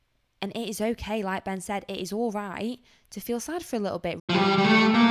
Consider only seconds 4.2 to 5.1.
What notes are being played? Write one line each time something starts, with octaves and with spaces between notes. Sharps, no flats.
F3
G3
G3
A3
A#3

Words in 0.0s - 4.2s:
And it is okay, like Ben said, it is all right to feel sad for a little bit.